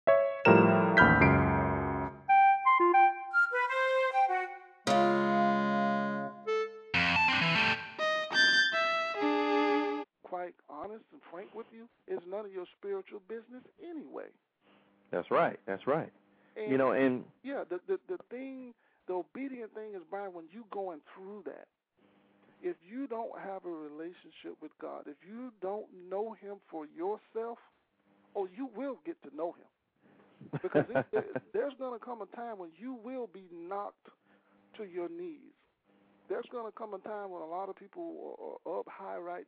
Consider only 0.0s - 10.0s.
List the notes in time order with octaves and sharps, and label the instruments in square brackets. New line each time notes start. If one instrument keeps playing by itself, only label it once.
[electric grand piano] C#5 E5
A2 F3 G3 A#4 E7
A1 D#2 B5 F6 G6 B6
C#2 F#2 C7 D7
[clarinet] G5
C6
F4
G5
[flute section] F6
B4
C5
G5
F#4
[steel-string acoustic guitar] C#3 F4 [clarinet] G#3
[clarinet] A4
[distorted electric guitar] F2
A5
C4 D4
E3
G3 A3
[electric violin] D#5
G6 A6
E5
D4 G#4